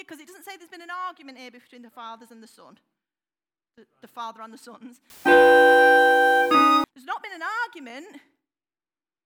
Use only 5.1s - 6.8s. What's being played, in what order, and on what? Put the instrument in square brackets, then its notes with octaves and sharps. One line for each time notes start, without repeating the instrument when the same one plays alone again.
[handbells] D4 F4 B4 [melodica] G5
[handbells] C#4 D#4 [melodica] D#6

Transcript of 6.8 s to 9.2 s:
There's not been an argument.